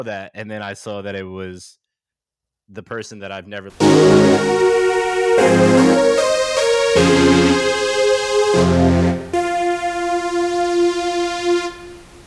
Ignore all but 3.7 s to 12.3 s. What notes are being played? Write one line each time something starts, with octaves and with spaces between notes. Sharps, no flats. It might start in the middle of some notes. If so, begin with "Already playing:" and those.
G#2 D#3 G#3 C#4 F#4 A#4
G#2 F3 C4 G#4 C5
A#4 C#5
C5 D#5
A#4 C#5
F2 C#3 F3 G#4 C5
F2 C3 F3
F4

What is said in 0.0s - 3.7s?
that, and then I saw that it was the person that I've never